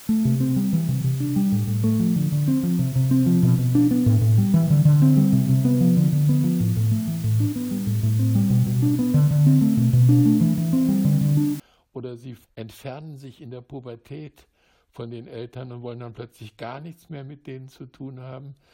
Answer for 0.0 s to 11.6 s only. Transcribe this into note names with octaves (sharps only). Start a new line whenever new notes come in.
A3
C3
C4
G3
E3
C3
C3
D4
G3
A2
A2
A3
F3
D3
D3
C4
F3
C3
C3
C4
F3
B2
B2
D4
B3
A2
A2
G3
E3
D3
D3
C4
G3
C3
C3
B3
F3
D3
D3
B3
F3
A2
A2
A3
E3
A2
D4
B3
G3
A2
A2
C4
G3
B2
B2
D4
B3
D3
D3
C4
A3
B2
B2
D4
A3
E3
E3
C4
G3
D3
D3
D4